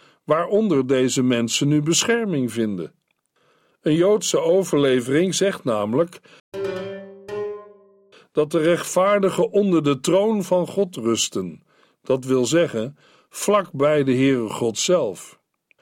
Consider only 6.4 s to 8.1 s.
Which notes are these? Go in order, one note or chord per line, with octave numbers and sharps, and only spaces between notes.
G3
F#3
G3
G#3